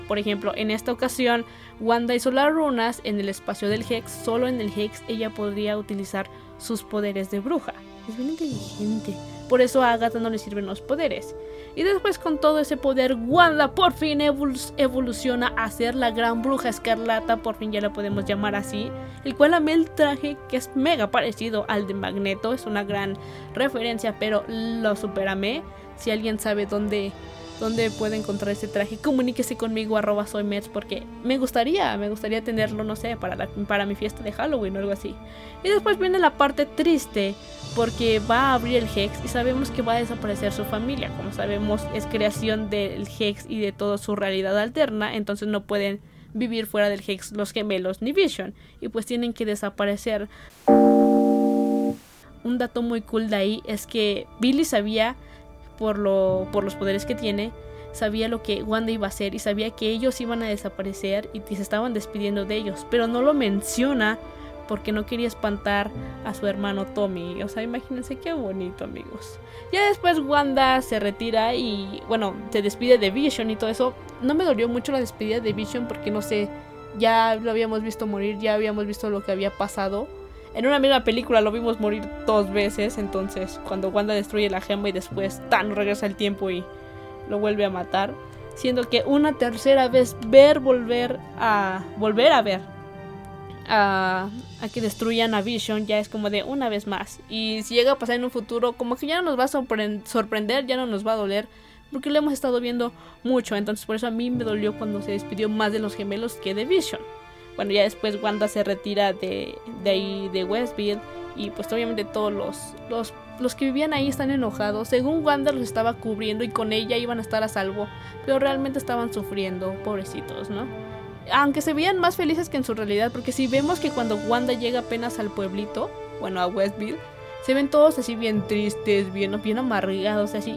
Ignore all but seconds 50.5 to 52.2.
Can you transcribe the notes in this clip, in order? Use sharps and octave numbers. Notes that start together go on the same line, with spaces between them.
A3 C#4 F4 A#4 D5 G5